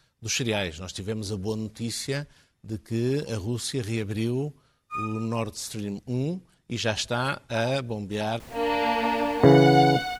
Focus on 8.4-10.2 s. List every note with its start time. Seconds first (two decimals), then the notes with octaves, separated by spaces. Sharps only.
8.53 A#3 D4
9.43 C#3 E3 F#5